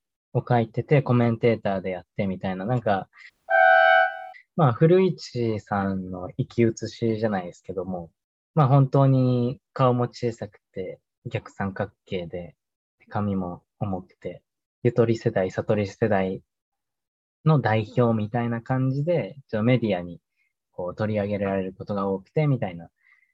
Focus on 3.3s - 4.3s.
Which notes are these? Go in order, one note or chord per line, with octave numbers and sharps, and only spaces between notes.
E5 F#5 G5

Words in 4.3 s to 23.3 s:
まあ、古市さんの生き写しじゃないですけども、まあ、本当に顔も小さくて、逆三角形で、髪も重くて、ゆとり世代、悟り世代の代表みたいな感じで、ちょメディアにこう取り上げられることが多くて、みたいな、